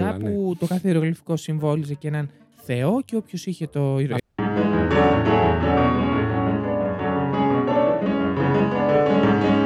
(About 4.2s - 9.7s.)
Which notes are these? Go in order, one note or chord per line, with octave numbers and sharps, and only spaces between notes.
G#2
E3 G#3
E2
D3 F#3 C#4
A2
F#3 A3 E4 G#4
E2
D3 F#3 C#4
B2
G#3 C#4
A2
F#3 C#4
G#3
B3 D4
F#2
D3 F#3 C#4
C#3
G#3 C#4 G#4
B2
A3 D4 A4 C#5
E3
G#3 C#4
F#2
C#3 E3 B3
G#3
B3 D4
D3
G#3 C#4
G#2
G#3 C#4